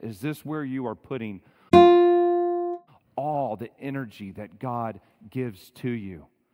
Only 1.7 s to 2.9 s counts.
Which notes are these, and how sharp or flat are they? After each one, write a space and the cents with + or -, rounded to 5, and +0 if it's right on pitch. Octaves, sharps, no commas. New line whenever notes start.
F4 +5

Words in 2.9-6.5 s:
all the energy that God gives to you